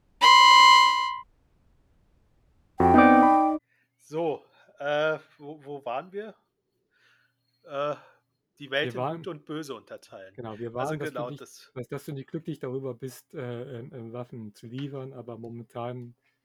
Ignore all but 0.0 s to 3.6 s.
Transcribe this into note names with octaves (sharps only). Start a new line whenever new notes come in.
B5 C6
F2 F#4 G5
B3 C4 D#4 D5 F#5
B5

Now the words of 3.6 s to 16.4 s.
So, äh, wo, wo waren wir? Äh, die Welt Wir in waren- Gut und Böse unterteilen. Genau, wir waren, Also dass, genau du nicht, das. dass, dass du nicht glücklich darüber bist, äh, ähm, Waffen zu liefern, aber momentan